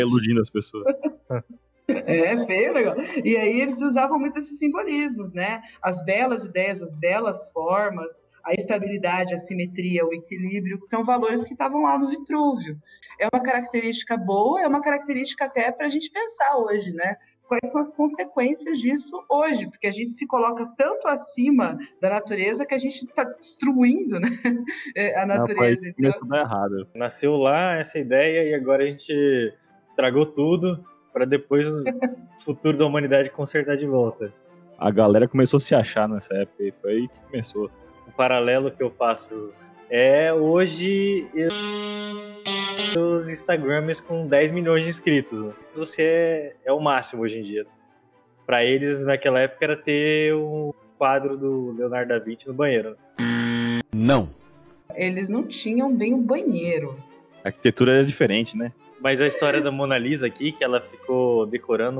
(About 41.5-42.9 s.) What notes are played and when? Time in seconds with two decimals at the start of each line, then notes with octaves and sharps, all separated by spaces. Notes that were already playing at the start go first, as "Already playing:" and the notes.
Already playing: G#3
42.47 G3
42.79 G#3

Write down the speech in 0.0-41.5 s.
iludindo as pessoas. É feio legal. E aí eles usavam muito esses simbolismos, né? As belas ideias, as belas formas, a estabilidade, a simetria, o equilíbrio, que são valores que estavam lá no Vitrúvio. É uma característica boa, é uma característica até para a gente pensar hoje, né? Quais são as consequências disso hoje? Porque a gente se coloca tanto acima da natureza que a gente está destruindo né? É, a natureza. Não, então... errado. Nasceu lá essa ideia e agora a gente estragou tudo para depois o futuro da humanidade consertar de volta. A galera começou a se achar nessa época e foi aí que começou. O paralelo que eu faço é hoje